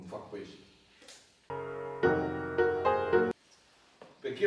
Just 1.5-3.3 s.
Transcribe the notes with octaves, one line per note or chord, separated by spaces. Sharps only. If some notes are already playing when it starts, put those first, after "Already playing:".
Already playing: F#2 C#3 A#4
F2 C3 D#3 F#3 F#4 A#4
F#4 A#4
G#4 C5
A#2 F#3 F#4 A#4